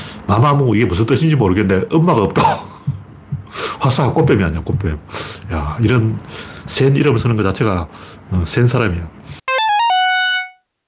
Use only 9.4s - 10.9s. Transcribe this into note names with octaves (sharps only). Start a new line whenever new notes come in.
C5
A5
G#5
A#5
F#5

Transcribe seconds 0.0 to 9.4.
마마무 이게 무슨 뜻인지 모르겠는데, 엄마가 없다. 화사가 꽃뱀이 아니야, 꽃뱀. 야, 이런 센 이름을 쓰는 것 자체가 어, 센 사람이야.